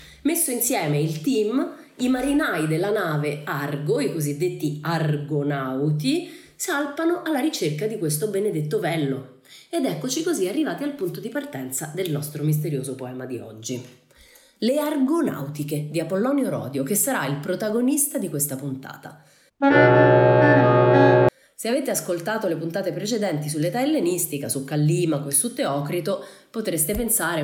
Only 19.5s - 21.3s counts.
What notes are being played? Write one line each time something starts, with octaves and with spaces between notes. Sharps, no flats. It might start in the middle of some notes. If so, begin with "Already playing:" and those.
C#4
C#2 B2 F#3 D4
D4
D4
C#4
B3
C#4